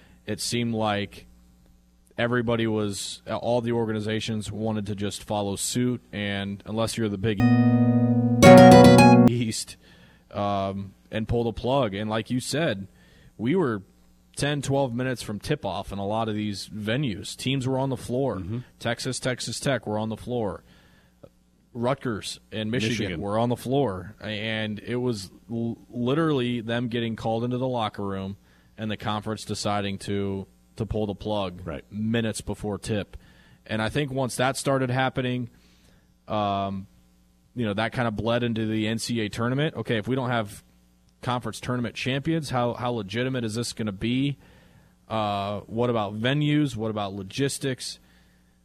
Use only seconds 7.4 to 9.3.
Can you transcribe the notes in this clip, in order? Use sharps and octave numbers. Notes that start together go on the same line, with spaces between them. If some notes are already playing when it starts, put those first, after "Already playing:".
Already playing: A#2 B3 D#5
B2 F#3 A#3 C#5
A#4
B4
B4
G#5